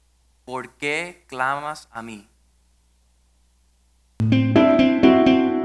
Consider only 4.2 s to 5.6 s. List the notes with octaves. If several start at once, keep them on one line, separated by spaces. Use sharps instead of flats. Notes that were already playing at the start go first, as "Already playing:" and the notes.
Already playing: A2
C4
C4 D4 E4
C4
C4 E4 F#4
C4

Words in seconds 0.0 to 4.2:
¿por qué clamas a mí?